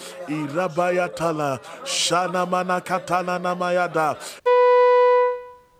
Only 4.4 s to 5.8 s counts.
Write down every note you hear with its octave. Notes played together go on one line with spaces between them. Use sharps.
B4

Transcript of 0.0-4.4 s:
irabayatala shanamanakatananamayada